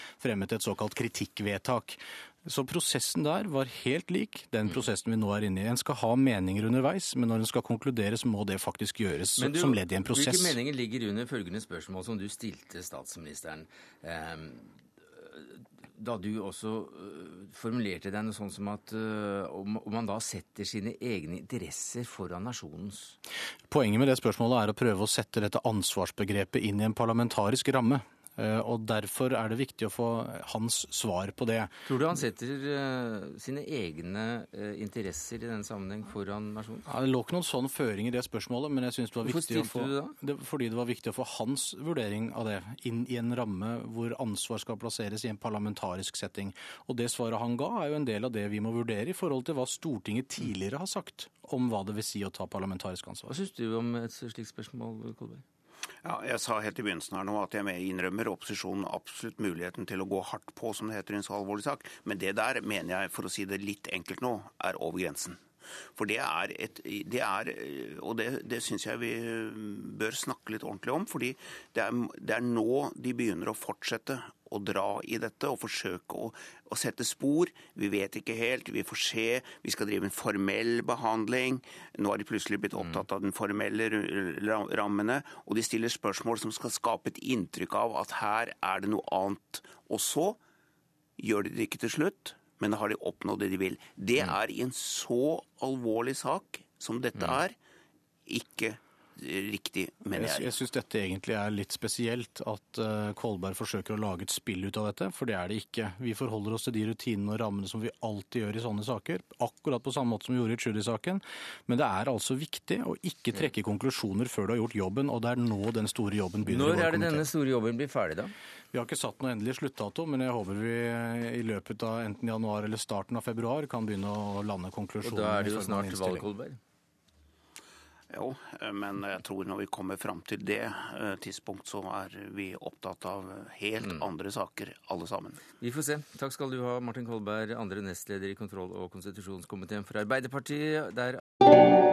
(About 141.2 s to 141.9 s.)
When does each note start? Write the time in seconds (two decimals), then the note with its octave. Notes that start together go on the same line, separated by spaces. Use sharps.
141.41 G4
141.46 D4
141.52 F#3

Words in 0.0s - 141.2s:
fremmet et såkalt kritikkvedtak. Så prosessen der var helt lik den prosessen vi nå er inne i. En skal ha meninger underveis, men når en skal konkluderes, må det faktisk gjøres du, som ledd i en prosess. Hvilke meninger ligger under følgende spørsmål som du stilte statsministeren? Eh, da du også uh, formulerte deg noe sånn som at uh, om, man da setter sine egne interesser foran nasjonens? Poenget med det spørsmålet er å prøve å sette dette ansvarsbegrepet inn i en parlamentarisk ramme. Eh, og Derfor er det viktig å få hans svar på det. Tror du han setter uh, sine egne uh, interesser i den sammenheng foran nasjonen? Ja, det lå ikke noen sånn føring i det spørsmålet, men jeg synes det var Hvorfor viktig å få du? Det, fordi det var viktig å få hans vurdering av det inn i en ramme hvor ansvar skal plasseres i en parlamentarisk setting. Og det svaret han ga, er jo en del av det vi må vurdere i forhold til hva Stortinget tidligere har sagt om hva det vil si å ta parlamentarisk ansvar. Hva syns du om et slikt spørsmål, Kolberg? Ja, jeg sa helt i begynnelsen her nå at jeg innrømmer opposisjonen absolutt muligheten til å gå hardt på, som det heter i en så alvorlig sak. Men det der mener jeg, for å si det litt enkelt nå, er over grensen. For det er et det er, Og det, det syns jeg vi bør snakke litt ordentlig om. fordi det er, det er nå de begynner å fortsette å dra i dette og forsøke å, å, sette spor. Vi vet ikke helt, vi får se. Vi skal drive en formell behandling. Nå har de plutselig blitt opptatt av den formelle rammene. Og de stiller spørsmål som skal skape et inntrykk av at her er det noe annet. Og så gjør de det ikke til slutt, men har de oppnådd det de vil. Det mm. er i en så alvorlig sak som dette mm. er, ikke riktig, mener jeg. Jeg, jeg syns dette egentlig er litt spesielt, at uh, Kolberg forsøker å lage et spill ut av dette, for det er det ikke. Vi forholder oss til de rutinene og rammene som vi alltid gjør i sånne saker, akkurat på samme måte som vi gjorde i Tschudi-saken. Men det er altså viktig å ikke trekke konklusjoner før du har gjort jobben, og det er nå den store jobben begynner. Når er det denne store jobben blir ferdig, da? Vi har ikke satt noe endelig sluttdato, men jeg håper vi i løpet av enten januar eller starten av februar kan begynne å lande konklusjoner. Og da er det jo snart valg, Kolberg? Jo, men jeg tror når vi kommer fram til det eh, tidspunkt, så er vi opptatt av helt mm. andre saker, alle sammen. Vi får se. Takk skal du ha, Martin Kolberg, andre nestleder i kontroll- og konstitusjonskomiteen for Arbeiderpartiet, der